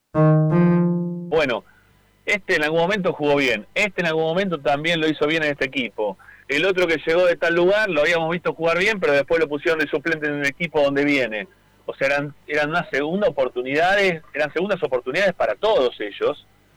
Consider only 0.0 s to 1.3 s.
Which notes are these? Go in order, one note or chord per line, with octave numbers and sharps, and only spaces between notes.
D#3
F3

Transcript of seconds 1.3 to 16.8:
Bueno, este en algún momento jugó bien, este en algún momento también lo hizo bien en este equipo. El otro que llegó de tal lugar lo habíamos visto jugar bien, pero después lo pusieron de suplente en el equipo donde viene. O sea, eran, eran unas segundas oportunidades, eran segundas oportunidades para todos ellos